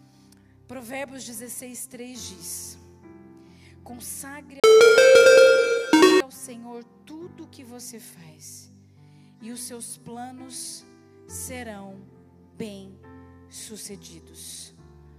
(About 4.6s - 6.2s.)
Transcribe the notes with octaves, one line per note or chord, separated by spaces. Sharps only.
A4
A#4
C5
A#4
C5
A#4
D#4
F#4